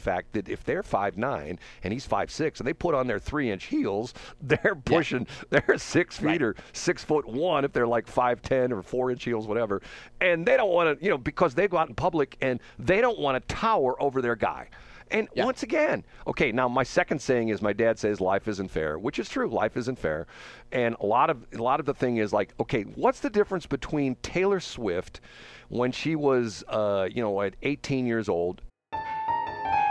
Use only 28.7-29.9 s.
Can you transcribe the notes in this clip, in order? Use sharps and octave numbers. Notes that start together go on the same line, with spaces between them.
A5
A#5
A5
G5
G#5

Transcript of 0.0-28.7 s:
fact that if they're five nine and he's five six, and they put on their three inch heels, they're pushing. Yeah. They're six feet right. or six foot one if they're like five ten or four inch heels, whatever, and they don't want to, you know, because they go out in public and they don't want to tower over their guy. And yeah. once again, okay, now my second saying is my dad says life isn't fair, which is true. Life isn't fair. And a lot of a lot of the thing is like, okay, what's the difference between Taylor Swift when she was uh, you know, at 18 years old?